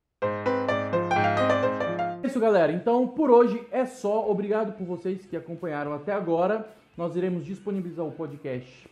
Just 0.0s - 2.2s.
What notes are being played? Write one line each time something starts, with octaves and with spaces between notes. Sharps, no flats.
G#2 C5
C4 B4
G#2 D5
F3 C5
G5
G#2
F5
C4 D#5
D5
G#2 C5
D5
F3
F5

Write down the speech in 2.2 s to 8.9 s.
isso, galera. Então, por hoje é só. Obrigado por vocês que acompanharam até agora. Nós iremos disponibilizar o podcast